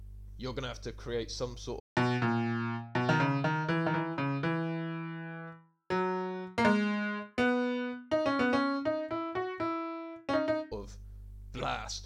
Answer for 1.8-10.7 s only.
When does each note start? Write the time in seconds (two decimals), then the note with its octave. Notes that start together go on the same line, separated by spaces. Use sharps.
1.97 B2
2.22 A#2
2.95 B2
3.09 D#3
3.20 C#3
3.44 D#3
3.69 E3
3.86 D#3
3.94 E3
4.18 C#3
4.43 E3
5.90 F#3
6.58 A#3
6.65 G#3
7.38 B3
8.11 D#4
8.26 C#4
8.39 B3
8.53 C#4
8.85 D#4
9.11 E4
9.35 F#4
9.60 E4
10.29 C#4
10.33 D#4
10.48 D#4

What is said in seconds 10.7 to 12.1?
of blast